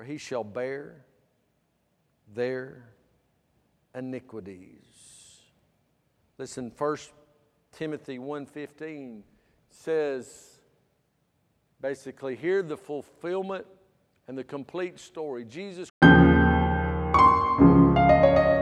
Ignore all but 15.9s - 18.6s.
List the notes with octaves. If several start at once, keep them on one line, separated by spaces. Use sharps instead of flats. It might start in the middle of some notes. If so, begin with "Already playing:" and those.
D#2 C#3 F3 G6
C#6
C6
C#2 C#3 F3
F5
D#5
C#5
D#5